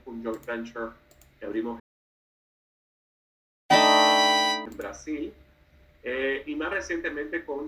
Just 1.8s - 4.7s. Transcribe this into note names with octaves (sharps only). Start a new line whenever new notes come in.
A3 D4 D#4 G5 B5